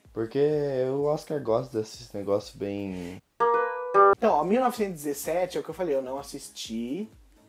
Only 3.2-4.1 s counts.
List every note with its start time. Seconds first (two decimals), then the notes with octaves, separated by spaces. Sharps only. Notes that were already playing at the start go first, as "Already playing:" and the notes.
3.40 A#3
3.54 B4
3.94 G3